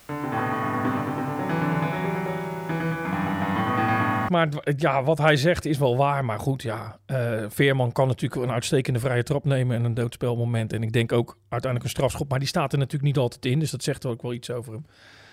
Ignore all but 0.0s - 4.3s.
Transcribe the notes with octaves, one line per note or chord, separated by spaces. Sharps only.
D3
C3
A2
B2
A2
G2
B2
C3
D3
C3
C3
D3
F#3
E3
D3
D3
E3
F#3
G3
F#3
F#3
E3
E3
E3
F#2
G2
G2
G2
A2
B2
A2
A2
G2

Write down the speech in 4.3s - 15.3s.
Maar ja, wat hij zegt is wel waar. Maar goed, ja. eh, Veerman kan natuurlijk een uitstekende vrije trap nemen en een doodspelmoment. En ik denk ook uiteindelijk een strafschop. Maar die staat er natuurlijk niet altijd in. Dus dat zegt ook wel iets over hem.